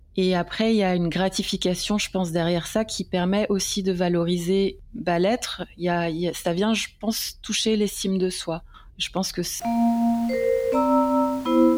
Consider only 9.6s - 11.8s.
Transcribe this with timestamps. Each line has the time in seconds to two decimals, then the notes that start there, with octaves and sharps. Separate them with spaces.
9.62 A#3 F5
10.29 A#4 C5
10.72 C4 D5 A#5 E6
11.45 B3 E4 C5